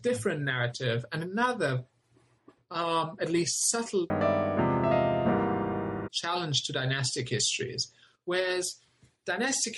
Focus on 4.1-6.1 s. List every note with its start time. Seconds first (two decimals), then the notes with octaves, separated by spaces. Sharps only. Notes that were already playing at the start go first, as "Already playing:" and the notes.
Already playing: G2 D#3 G#3 B3 C#5 D#5
4.21 D5 E5
4.57 E2 C3 F3 G#3
4.83 E5
4.91 D#5 F5
5.25 G#1 G#2 E3 G3 A#3